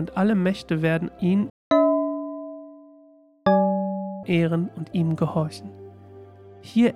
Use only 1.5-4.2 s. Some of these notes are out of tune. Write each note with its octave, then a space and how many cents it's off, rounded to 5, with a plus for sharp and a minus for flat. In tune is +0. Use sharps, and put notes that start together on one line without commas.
D4 -30 E5 -40 B5 +40
G3 -40 D5 +0 G#5 +0